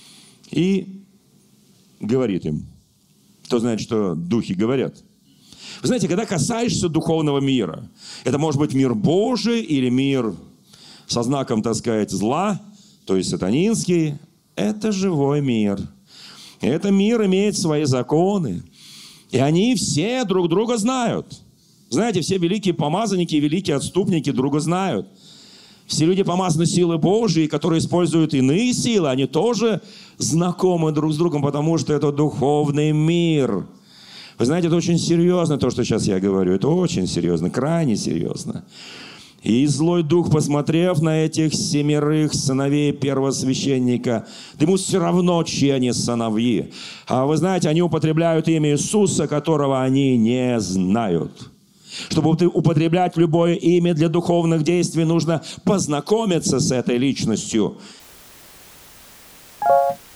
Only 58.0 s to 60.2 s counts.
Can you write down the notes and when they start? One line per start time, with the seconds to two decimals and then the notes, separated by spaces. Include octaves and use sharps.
59.62 G#5
59.66 F5
59.70 C#5